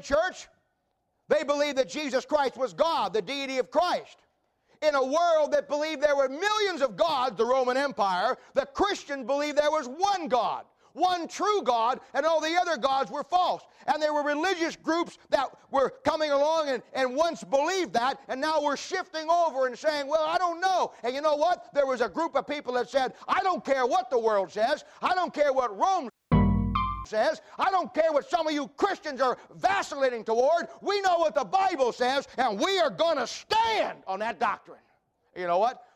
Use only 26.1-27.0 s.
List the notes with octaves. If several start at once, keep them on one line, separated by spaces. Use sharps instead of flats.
A1 G2 D#3 G3 A#3 B5 C#6
C6 D6